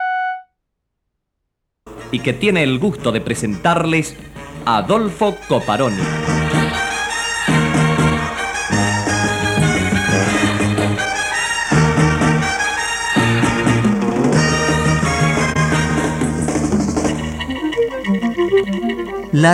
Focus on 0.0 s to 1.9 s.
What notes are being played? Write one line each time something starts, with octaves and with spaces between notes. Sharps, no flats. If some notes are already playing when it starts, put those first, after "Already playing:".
Already playing: F#5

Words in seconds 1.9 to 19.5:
y que tiene el gusto de presentarles Adolfo Coparoni. La